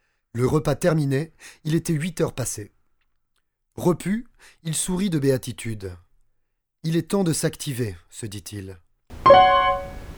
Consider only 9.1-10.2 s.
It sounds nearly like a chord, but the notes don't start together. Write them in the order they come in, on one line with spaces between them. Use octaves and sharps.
C6 C#5 F#5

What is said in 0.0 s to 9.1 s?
Le repas terminé, il était huit heures passées. Repu, il sourit de béatitude. Il est temps de s'activer, se dit-il.